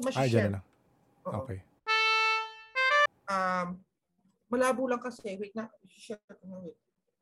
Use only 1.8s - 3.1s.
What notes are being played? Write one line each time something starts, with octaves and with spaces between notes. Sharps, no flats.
A4
C5
D5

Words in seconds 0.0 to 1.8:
Ah, dyan ma-share. lang. Oo. Okay.